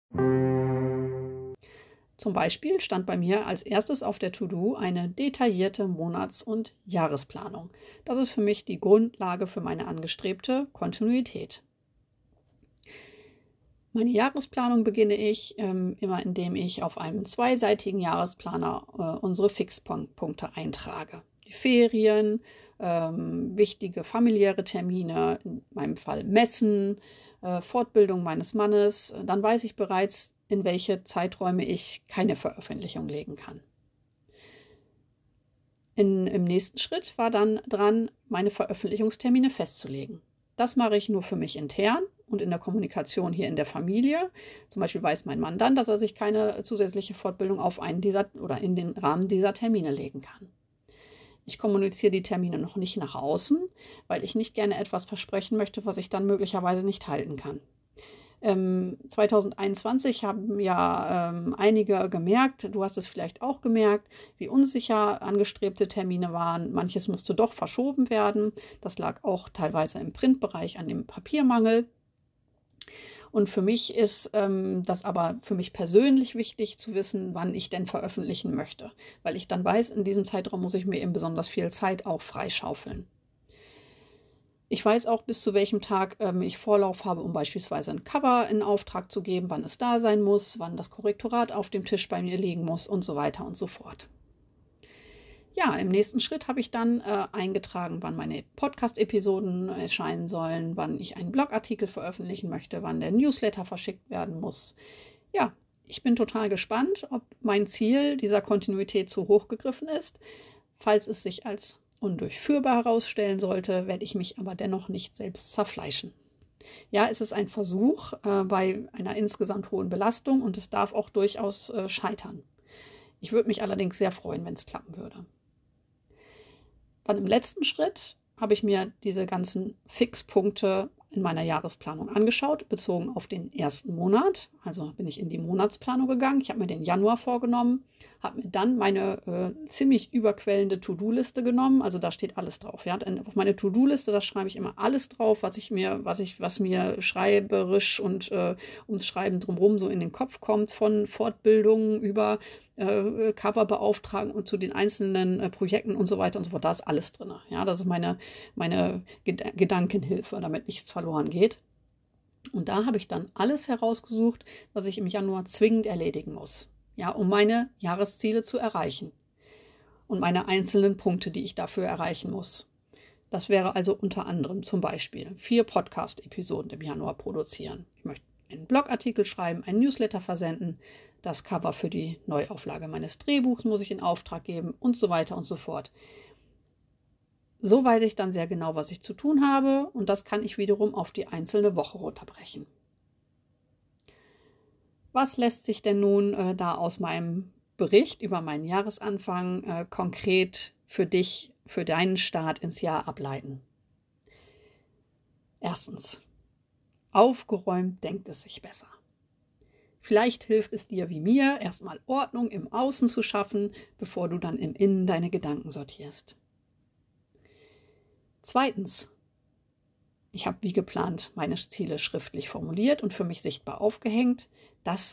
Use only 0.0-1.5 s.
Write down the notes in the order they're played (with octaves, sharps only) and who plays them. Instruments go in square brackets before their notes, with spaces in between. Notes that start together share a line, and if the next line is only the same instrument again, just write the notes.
[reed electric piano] F2 G4 [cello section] C3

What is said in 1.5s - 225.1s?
Zum Beispiel stand bei mir als erstes auf der To-Do eine detaillierte Monats- und Jahresplanung. Das ist für mich die Grundlage für meine angestrebte Kontinuität. Meine Jahresplanung beginne ich ähm, immer, indem ich auf einem zweiseitigen Jahresplaner äh, unsere Fixpunkte eintrage. Die Ferien, ähm, wichtige familiäre Termine, in meinem Fall Messen, äh, Fortbildung meines Mannes. Dann weiß ich bereits, in welche Zeiträume ich keine Veröffentlichung legen kann. In, Im nächsten Schritt war dann dran, meine Veröffentlichungstermine festzulegen. Das mache ich nur für mich intern und in der Kommunikation hier in der Familie. Zum Beispiel weiß mein Mann dann, dass er sich keine zusätzliche Fortbildung auf einen dieser oder in den Rahmen dieser Termine legen kann. Ich kommuniziere die Termine noch nicht nach außen, weil ich nicht gerne etwas versprechen möchte, was ich dann möglicherweise nicht halten kann. Ähm, 2021 haben ja ähm, einige gemerkt, du hast es vielleicht auch gemerkt, wie unsicher angestrebte Termine waren. Manches musste doch verschoben werden. Das lag auch teilweise im Printbereich an dem Papiermangel. Und für mich ist ähm, das aber für mich persönlich wichtig zu wissen, wann ich denn veröffentlichen möchte, weil ich dann weiß, in diesem Zeitraum muss ich mir eben besonders viel Zeit auch freischaufeln. Ich weiß auch, bis zu welchem Tag ähm, ich Vorlauf habe, um beispielsweise ein Cover in Auftrag zu geben, wann es da sein muss, wann das Korrektorat auf dem Tisch bei mir liegen muss und so weiter und so fort. Ja, im nächsten Schritt habe ich dann äh, eingetragen, wann meine Podcast-Episoden erscheinen sollen, wann ich einen Blogartikel veröffentlichen möchte, wann der Newsletter verschickt werden muss. Ja, ich bin total gespannt, ob mein Ziel dieser Kontinuität zu hoch gegriffen ist. Falls es sich als undurchführbar herausstellen sollte, werde ich mich aber dennoch nicht selbst zerfleischen. Ja, es ist ein Versuch äh, bei einer insgesamt hohen Belastung und es darf auch durchaus äh, scheitern. Ich würde mich allerdings sehr freuen, wenn es klappen würde. Dann im letzten Schritt habe ich mir diese ganzen Fixpunkte in meiner Jahresplanung angeschaut, bezogen auf den ersten Monat. Also bin ich in die Monatsplanung gegangen. Ich habe mir den Januar vorgenommen, habe mir dann meine äh, ziemlich überquellende To-Do-Liste genommen. Also da steht alles drauf. Ja? Auf meine To-Do-Liste, da schreibe ich immer alles drauf, was ich mir, was ich, was mir schreiberisch und äh, ums Schreiben drumherum so in den Kopf kommt, von Fortbildungen über äh, Cover beauftragen und zu den einzelnen äh, Projekten und so weiter und so fort. Da ist alles drin. Ja, das ist meine, meine Ged Gedankenhilfe, damit nichts verloren geht. Und da habe ich dann alles herausgesucht, was ich im Januar zwingend erledigen muss, ja, um meine Jahresziele zu erreichen und meine einzelnen Punkte, die ich dafür erreichen muss. Das wäre also unter anderem zum Beispiel vier Podcast-Episoden im Januar produzieren. Ich möchte einen Blogartikel schreiben, einen Newsletter versenden, das Cover für die Neuauflage meines Drehbuchs muss ich in Auftrag geben und so weiter und so fort. So weiß ich dann sehr genau, was ich zu tun habe und das kann ich wiederum auf die einzelne Woche runterbrechen. Was lässt sich denn nun äh, da aus meinem Bericht über meinen Jahresanfang äh, konkret für dich, für deinen Start ins Jahr ableiten? Erstens, aufgeräumt denkt es sich besser. Vielleicht hilft es dir wie mir, erstmal Ordnung im Außen zu schaffen, bevor du dann im Innen deine Gedanken sortierst. Zweitens, ich habe wie geplant meine Ziele schriftlich formuliert und für mich sichtbar aufgehängt. Das